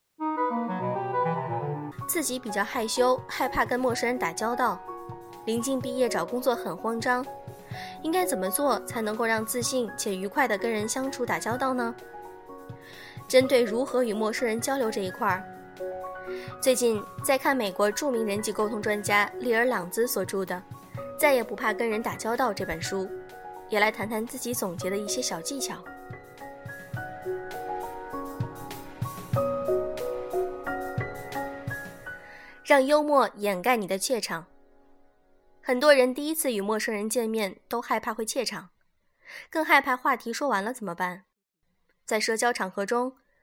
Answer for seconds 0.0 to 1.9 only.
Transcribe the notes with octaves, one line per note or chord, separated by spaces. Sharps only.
D#4
B4
A#3
F#3
B2
G4
B4
E3
C3
A#2
D3
D4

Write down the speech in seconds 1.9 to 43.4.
自己比较害羞，害怕跟陌生人打交道，临近毕业找工作很慌张，应该怎么做才能够让自信且愉快的跟人相处打交道呢？针对如何与陌生人交流这一块儿，最近在看美国著名人际沟通专家利尔·朗兹所著的《再也不怕跟人打交道》这本书，也来谈谈自己总结的一些小技巧。让幽默掩盖你的怯场。很多人第一次与陌生人见面都害怕会怯场，更害怕话题说完了怎么办？在社交场合中，